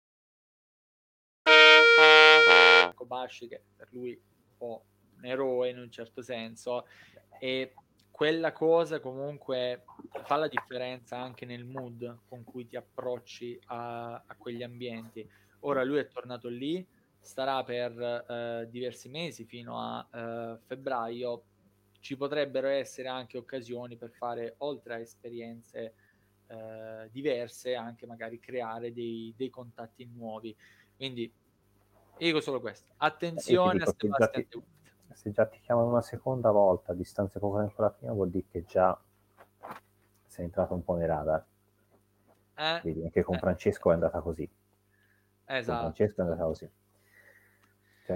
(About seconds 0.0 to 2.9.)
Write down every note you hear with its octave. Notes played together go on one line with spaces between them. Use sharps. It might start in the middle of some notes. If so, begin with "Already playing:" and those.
D#4 A#4
D#3
F2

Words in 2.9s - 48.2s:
Kobashi, che per lui è un po' un eroe in un certo senso, e quella cosa comunque fa la differenza anche nel mood con cui ti approcci a, a quegli ambienti. Ora lui è tornato lì, starà per eh, diversi mesi fino a eh, febbraio ci potrebbero essere anche occasioni per fare, oltre a esperienze eh, diverse, anche magari creare dei, dei, contatti nuovi. Quindi dico solo questo. Attenzione a Sebastian ti, Se già ti chiamano una seconda volta a distanza poco tempo dalla prima, vuol dire che già sei entrato un po' nei radar. Eh, Vedi, anche con eh, Francesco è andata così. Esatto. Con Francesco è andata così. Cioè